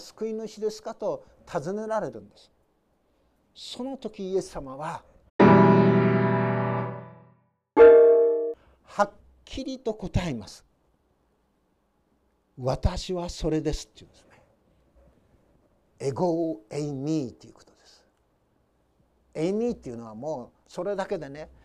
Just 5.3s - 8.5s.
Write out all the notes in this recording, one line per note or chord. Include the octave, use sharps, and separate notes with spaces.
F#2 B2 E3 G3 G#3
D#4 G4 G#4 A#4 D#5 E5